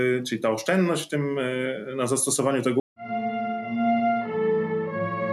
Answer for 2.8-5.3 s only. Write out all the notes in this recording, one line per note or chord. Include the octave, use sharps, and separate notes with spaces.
A#2 A3 F5
A#2 A3 F5
G2 E3 A3 A4
A2 F3 A3 C#5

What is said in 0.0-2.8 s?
czyli ta oszczędność w tym, e, na zastosowaniu tego